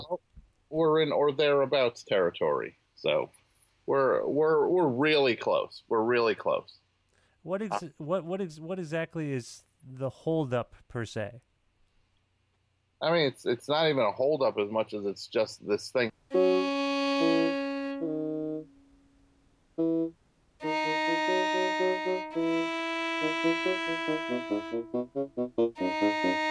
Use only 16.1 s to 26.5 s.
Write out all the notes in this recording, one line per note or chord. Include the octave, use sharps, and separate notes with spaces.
F#3 C#4
E3
E3
D#3
E3
D#3 D#4
D#3
E3
F#3
F#3
F#3
F#3
E3 E4
D#3
E3
F#3
E3
D#3
B2
G#2
A#2
B2
C#3
B2
A#2
F#2 D#4
G#2
F#2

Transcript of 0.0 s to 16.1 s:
Well, we're in or thereabouts territory, so we're we're we're really close. We're really close. what ex- what what ex- what exactly is the holdup per se? I mean, it's it's not even a holdup as much as it's just this thing